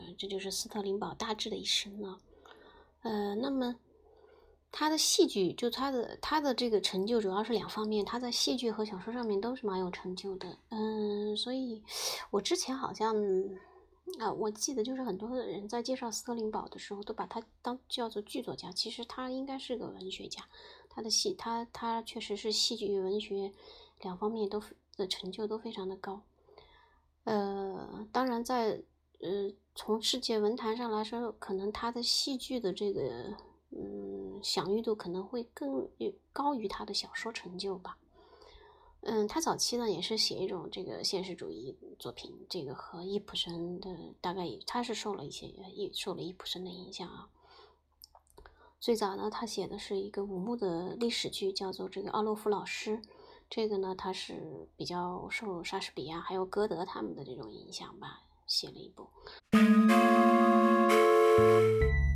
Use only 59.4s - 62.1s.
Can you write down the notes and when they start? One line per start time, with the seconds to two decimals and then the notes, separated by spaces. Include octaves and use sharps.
59.53 G#3 A3 D#6 G#6
59.89 A#3 F4 C#5
60.89 A4
61.38 A2
61.81 G#1 C#2 B6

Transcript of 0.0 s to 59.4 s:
这就是斯特林堡大致的一生呢。呃，那么他的戏剧，就他的他的这个成就主要是两方面，他在戏剧和小说上面都是蛮有成就的。嗯，所以我之前好像啊，我记得就是很多人在介绍斯特林堡的时候，都把他当叫做剧作家，其实他应该是个文学家。他的戏，他他确实是戏剧文学两方面都的成就都非常的高。呃，当然在呃。从世界文坛上来说，可能他的戏剧的这个嗯享誉度可能会更高于他的小说成就吧。嗯，他早期呢也是写一种这个现实主义作品，这个和易卜生的大概他是受了一些易受了易卜生的影响啊。最早呢，他写的是一个五幕的历史剧，叫做这个《奥洛夫老师》。这个呢，他是比较受莎士比亚还有歌德他们的这种影响吧，写了一部。